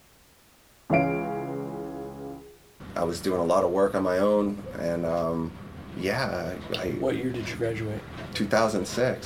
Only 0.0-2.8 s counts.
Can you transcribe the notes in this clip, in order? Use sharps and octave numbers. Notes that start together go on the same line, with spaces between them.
C#2 E3 C#4 F5 D7